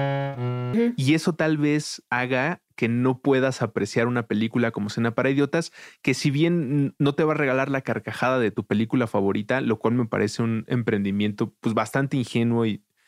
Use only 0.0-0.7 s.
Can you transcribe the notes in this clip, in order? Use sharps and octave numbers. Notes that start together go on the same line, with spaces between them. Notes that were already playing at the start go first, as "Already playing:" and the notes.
Already playing: C#3
B2